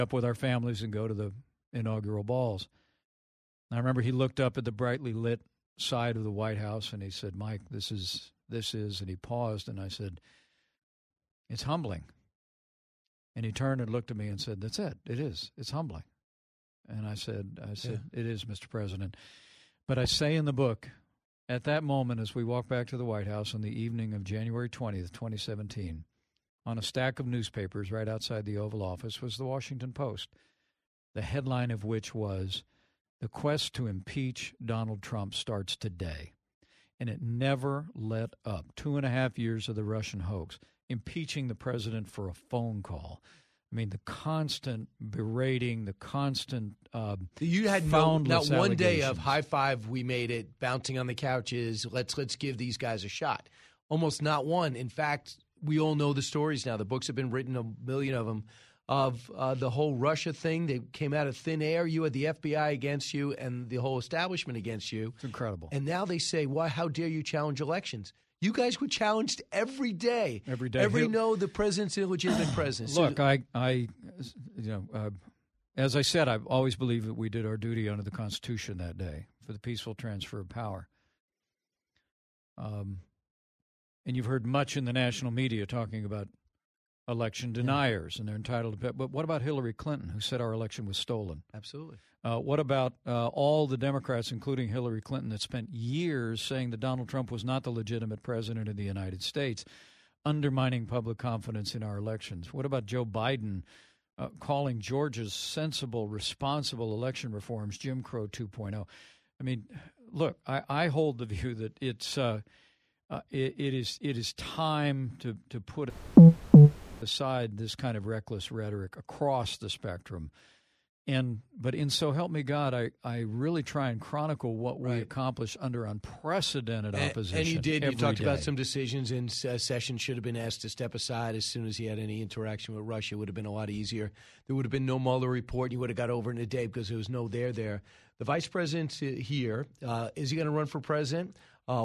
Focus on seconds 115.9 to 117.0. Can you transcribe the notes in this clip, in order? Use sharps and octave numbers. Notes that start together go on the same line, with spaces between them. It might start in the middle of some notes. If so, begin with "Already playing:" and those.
E3
D3